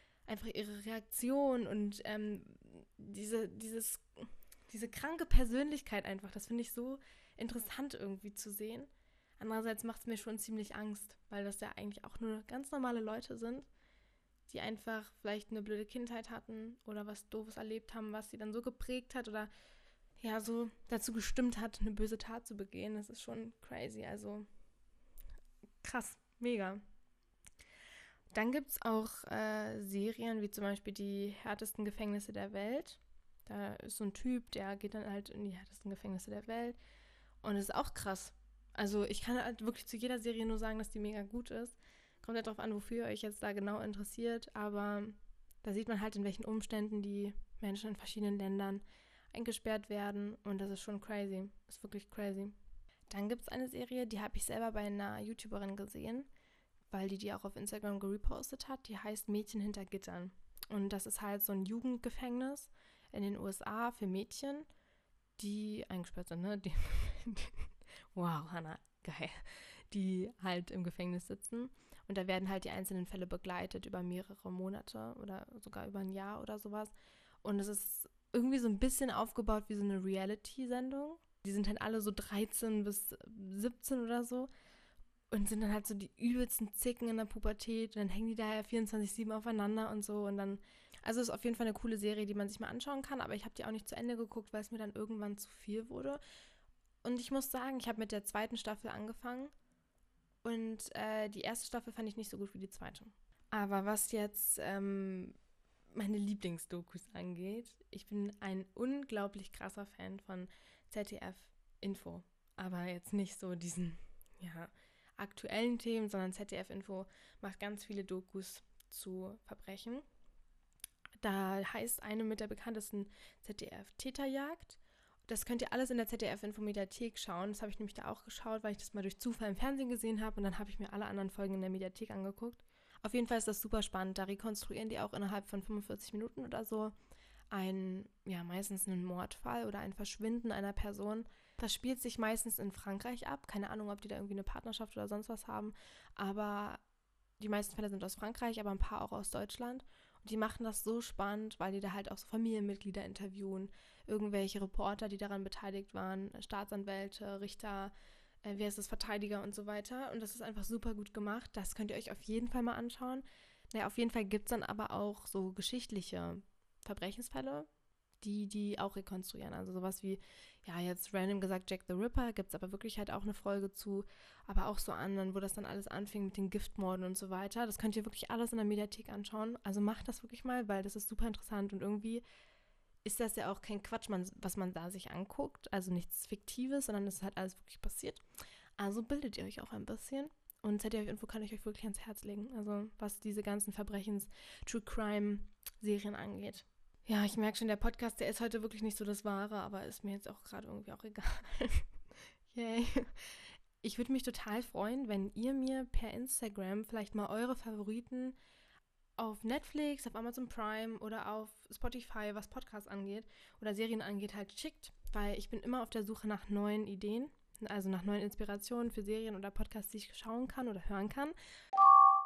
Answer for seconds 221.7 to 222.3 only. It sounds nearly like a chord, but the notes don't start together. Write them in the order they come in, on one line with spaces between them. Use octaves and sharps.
G5 D6 C#6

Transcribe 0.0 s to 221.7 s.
einfach ihre Reaktion und ähm, diese, dieses, diese kranke Persönlichkeit einfach, das finde ich so interessant irgendwie zu sehen. Andererseits macht es mir schon ziemlich Angst, weil das ja eigentlich auch nur ganz normale Leute sind, die einfach vielleicht eine blöde Kindheit hatten oder was Doofes erlebt haben, was sie dann so geprägt hat oder ja, so dazu gestimmt hat, eine böse Tat zu begehen. Das ist schon crazy. Also krass, mega. Dann gibt es auch äh, Serien wie zum Beispiel die härtesten Gefängnisse der Welt. Da ist so ein Typ, der geht dann halt in die härtesten Gefängnisse der Welt. Und es ist auch krass. Also ich kann halt wirklich zu jeder Serie nur sagen, dass die mega gut ist. Kommt ja halt darauf an, wofür ihr euch jetzt da genau interessiert. Aber da sieht man halt, in welchen Umständen die Menschen in verschiedenen Ländern eingesperrt werden. Und das ist schon crazy. Ist wirklich crazy. Dann gibt es eine Serie, die habe ich selber bei einer YouTuberin gesehen, weil die die auch auf Instagram gerepostet hat. Die heißt Mädchen hinter Gittern. Und das ist halt so ein Jugendgefängnis in den USA für Mädchen, die eingesperrt sind, ne? Die, wow, Hannah, geil. Die halt im Gefängnis sitzen. Und da werden halt die einzelnen Fälle begleitet über mehrere Monate oder sogar über ein Jahr oder sowas. Und es ist irgendwie so ein bisschen aufgebaut wie so eine Reality-Sendung. Die sind halt alle so 13 bis 17 oder so und sind dann halt so die übelsten Zicken in der Pubertät. Und dann hängen die da ja 24-7 aufeinander und so. Und dann, also ist auf jeden Fall eine coole Serie, die man sich mal anschauen kann. Aber ich habe die auch nicht zu Ende geguckt, weil es mir dann irgendwann zu viel wurde. Und ich muss sagen, ich habe mit der zweiten Staffel angefangen. Und äh, die erste Staffel fand ich nicht so gut wie die zweite. Aber was jetzt ähm, meine Lieblingsdokus angeht, ich bin ein unglaublich krasser Fan von ZDF Info. Aber jetzt nicht so diesen, ja, aktuellen Themen, sondern ZDF Info macht ganz viele Dokus zu Verbrechen. Da heißt eine mit der bekanntesten ZDF Täterjagd. Das könnt ihr alles in der ZDF Info Mediathek schauen. Das habe ich nämlich da auch geschaut, weil ich das mal durch Zufall im Fernsehen gesehen habe und dann habe ich mir alle anderen Folgen in der Mediathek angeguckt. Auf jeden Fall ist das super spannend. Da rekonstruieren die auch innerhalb von 45 Minuten oder so ein, ja, meistens einen Mordfall oder ein Verschwinden einer Person. Das spielt sich meistens in Frankreich ab. Keine Ahnung, ob die da irgendwie eine Partnerschaft oder sonst was haben. Aber die meisten Fälle sind aus Frankreich, aber ein paar auch aus Deutschland. Und die machen das so spannend, weil die da halt auch so Familienmitglieder interviewen, irgendwelche Reporter, die daran beteiligt waren, Staatsanwälte, Richter, äh, wer ist das, Verteidiger und so weiter. Und das ist einfach super gut gemacht. Das könnt ihr euch auf jeden Fall mal anschauen. Naja, auf jeden Fall gibt es dann aber auch so geschichtliche Verbrechensfälle, die die auch rekonstruieren. Also sowas wie, ja, jetzt random gesagt Jack the Ripper, gibt es aber wirklich halt auch eine Folge zu, aber auch so anderen, wo das dann alles anfing mit den Giftmorden und so weiter. Das könnt ihr wirklich alles in der Mediathek anschauen. Also macht das wirklich mal, weil das ist super interessant und irgendwie ist das ja auch kein Quatsch, man, was man da sich anguckt. Also nichts Fiktives, sondern es halt alles wirklich passiert. Also bildet ihr euch auch ein bisschen. Und ZDF-Info kann ich euch wirklich ans Herz legen. Also was diese ganzen Verbrechens-True Crime-Serien angeht. Ja, ich merke schon, der Podcast, der ist heute wirklich nicht so das Wahre, aber ist mir jetzt auch gerade irgendwie auch egal. Yay. Ich würde mich total freuen, wenn ihr mir per Instagram vielleicht mal eure Favoriten auf Netflix, auf Amazon Prime oder auf Spotify, was Podcasts angeht oder Serien angeht, halt schickt, weil ich bin immer auf der Suche nach neuen Ideen, also nach neuen Inspirationen für Serien oder Podcasts, die ich schauen kann oder hören kann.